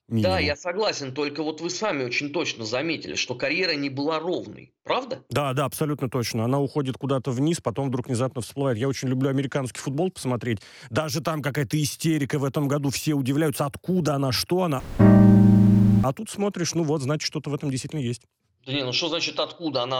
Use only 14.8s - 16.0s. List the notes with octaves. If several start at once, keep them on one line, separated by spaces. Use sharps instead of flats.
A2 G3 D#4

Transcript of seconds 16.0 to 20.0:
А тут смотришь, ну вот, значит, что-то в этом действительно есть. Да не, ну что значит откуда она?